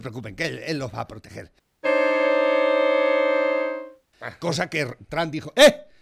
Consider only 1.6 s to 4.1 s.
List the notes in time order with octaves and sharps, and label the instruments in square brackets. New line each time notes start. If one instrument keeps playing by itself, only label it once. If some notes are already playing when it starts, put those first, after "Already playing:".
[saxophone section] D4 D#4 C5 C#5